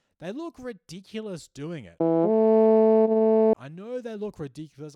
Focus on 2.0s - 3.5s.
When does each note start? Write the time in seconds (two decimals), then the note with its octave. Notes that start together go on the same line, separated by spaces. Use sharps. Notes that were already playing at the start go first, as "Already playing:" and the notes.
Already playing: E3
2.27 A3
3.08 A3